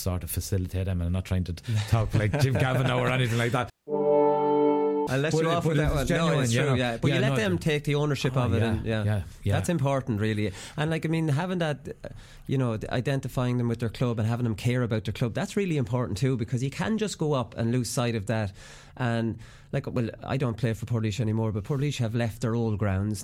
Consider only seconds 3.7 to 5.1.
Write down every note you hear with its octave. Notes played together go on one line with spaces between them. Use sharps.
D3 G3 D4 A4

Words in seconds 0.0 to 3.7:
sort of facilitate them. And I'm not trying to talk like Jim Gavin or anything like that.